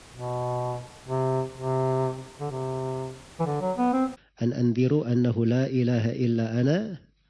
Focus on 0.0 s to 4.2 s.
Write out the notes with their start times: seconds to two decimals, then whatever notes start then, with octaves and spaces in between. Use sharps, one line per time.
0.14 B2
1.08 C3
1.56 C3
2.41 D3
2.50 C3
3.40 E3
3.46 D3
3.61 F#3
3.77 B3
3.93 C4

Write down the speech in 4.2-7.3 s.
an anziru annahu la ilaha illa ana